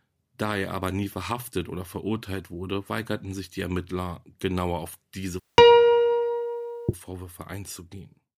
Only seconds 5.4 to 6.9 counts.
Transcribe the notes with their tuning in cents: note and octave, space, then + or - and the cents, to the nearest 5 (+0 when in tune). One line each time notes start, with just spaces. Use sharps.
A#4 +25 A#5 +35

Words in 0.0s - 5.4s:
Da er aber nie verhaftet oder verurteilt wurde, weigerten sich die Ermittler, genauer auf diese